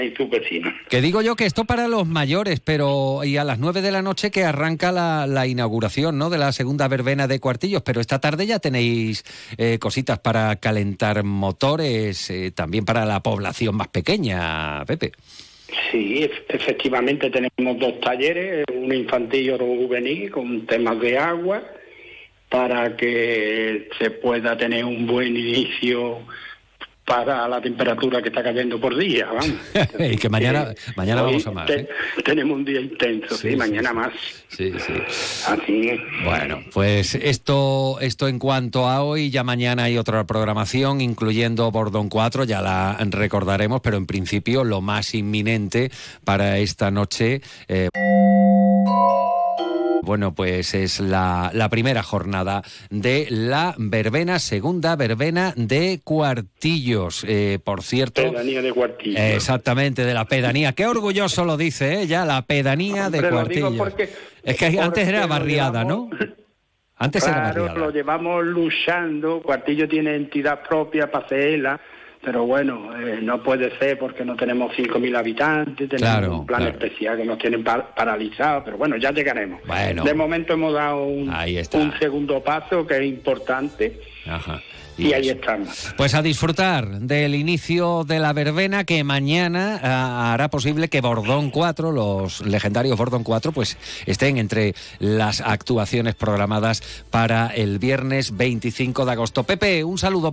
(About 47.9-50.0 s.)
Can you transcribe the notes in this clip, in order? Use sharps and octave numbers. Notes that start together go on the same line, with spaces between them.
G3 C5 F5
B4 C#5 F5 B5 C6
E5 F5
E4 F4 B4 D#5 G5